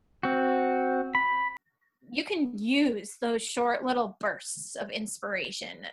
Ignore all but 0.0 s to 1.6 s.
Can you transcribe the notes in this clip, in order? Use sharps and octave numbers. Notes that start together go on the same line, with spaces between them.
C4 F#4
B5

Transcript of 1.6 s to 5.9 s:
you can use those short little bursts of inspiration.